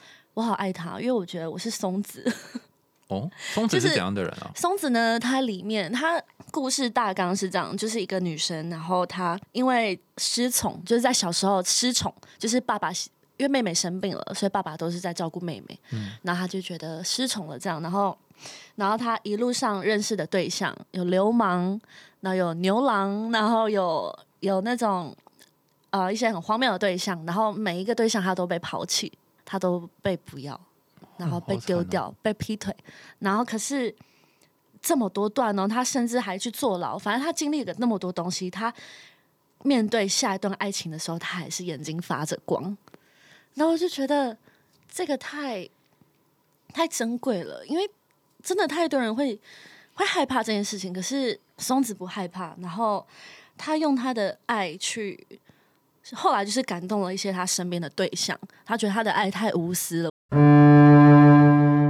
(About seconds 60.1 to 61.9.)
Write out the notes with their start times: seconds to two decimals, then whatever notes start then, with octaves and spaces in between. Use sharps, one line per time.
60.33 D3